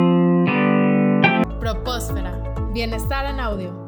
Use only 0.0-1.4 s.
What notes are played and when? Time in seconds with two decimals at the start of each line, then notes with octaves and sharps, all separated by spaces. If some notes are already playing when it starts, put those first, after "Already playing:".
Already playing: F3 C4
0.47 D3 G3 B3
1.24 F3 A3 C4 G4 G5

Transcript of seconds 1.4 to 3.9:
Propósfera Bienestar en audio.